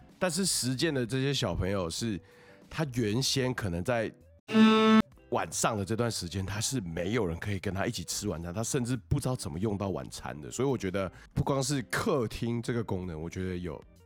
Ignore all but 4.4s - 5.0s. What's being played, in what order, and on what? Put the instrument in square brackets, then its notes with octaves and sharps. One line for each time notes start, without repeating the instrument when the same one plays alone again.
[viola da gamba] A3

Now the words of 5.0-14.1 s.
晚上的这段时间，他是没有人可以跟他一起吃晚餐，他甚至不知道怎么用到晚餐的。所以我觉得不光是客厅这个功能，我觉得有